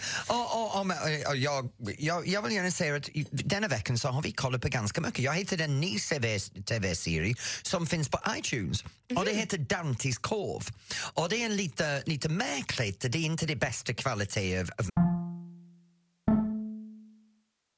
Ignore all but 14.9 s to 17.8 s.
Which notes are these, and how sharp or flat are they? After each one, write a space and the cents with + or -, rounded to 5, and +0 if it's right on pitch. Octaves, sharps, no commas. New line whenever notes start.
F3 -15
A3 -25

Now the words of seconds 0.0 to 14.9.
Och, och, och, men, och jag, jag, jag vill gärna säga att denna veckan så har vi kollat på ganska mycket. Jag hittade en ny TV tv-serie som finns på iTunes och det heter Dantes korv. Och det är en lite, lite märkligt, det är inte det bästa kvalitet av, av